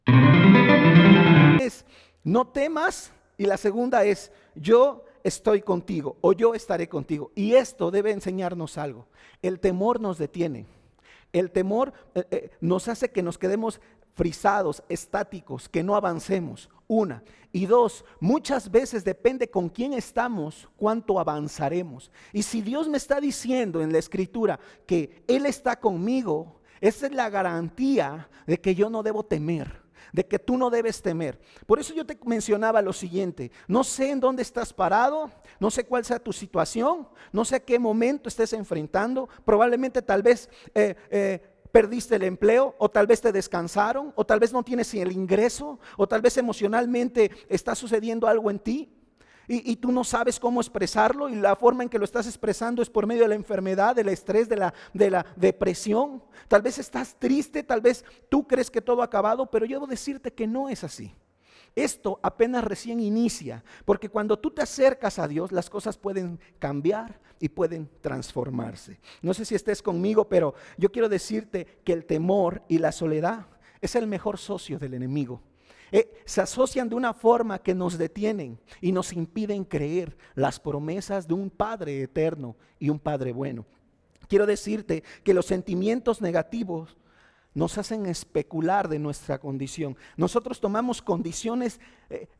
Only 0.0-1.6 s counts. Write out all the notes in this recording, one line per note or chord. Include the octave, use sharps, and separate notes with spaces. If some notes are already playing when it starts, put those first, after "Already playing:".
B2
C3
D3
F3
G3
B3
D4
E3
F3
G3
F3
E3
D3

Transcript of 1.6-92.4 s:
es, no temas, y la segunda es, yo estoy contigo o yo estaré contigo. Y esto debe enseñarnos algo. El temor nos detiene. El temor eh, eh, nos hace que nos quedemos frisados, estáticos, que no avancemos. Una. Y dos, muchas veces depende con quién estamos, cuánto avanzaremos. Y si Dios me está diciendo en la escritura que Él está conmigo, esa es la garantía de que yo no debo temer de que tú no debes temer. Por eso yo te mencionaba lo siguiente, no sé en dónde estás parado, no sé cuál sea tu situación, no sé a qué momento estés enfrentando, probablemente tal vez... Eh, eh, perdiste el empleo o tal vez te descansaron o tal vez no tienes el ingreso o tal vez emocionalmente está sucediendo algo en ti y, tú no sabes cómo expresarlo y la forma en que lo estás expresando es por medio de la enfermedad, del estrés, de la, de la depresión. Tal vez estás triste, tal vez tú crees que todo ha acabado, pero yo debo decirte que no es así. Esto apenas recién inicia, porque cuando tú te acercas a Dios, las cosas pueden cambiar y pueden transformarse. No sé si estés conmigo, pero yo quiero decirte que el temor y la soledad es el mejor socio del enemigo. Eh, se asocian de una forma que nos detienen y nos impiden creer las promesas de un Padre eterno y un Padre bueno. Quiero decirte que los sentimientos negativos nos hacen especular de nuestra condición. Nosotros tomamos condiciones eh,